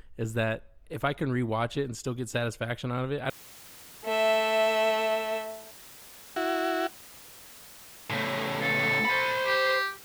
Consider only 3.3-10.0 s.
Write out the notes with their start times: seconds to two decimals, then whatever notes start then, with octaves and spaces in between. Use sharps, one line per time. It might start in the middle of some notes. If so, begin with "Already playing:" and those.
4.05 A3 E5
6.36 E4 F#4
8.10 A2 C#3
8.62 A4
9.05 C5 B5
9.46 G4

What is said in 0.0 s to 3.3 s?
is that if I can rewatch it and still get satisfaction out of it, I